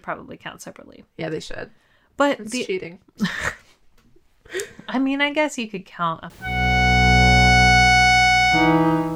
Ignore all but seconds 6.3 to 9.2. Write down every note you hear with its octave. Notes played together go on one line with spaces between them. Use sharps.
B1 F#5
E3 D#4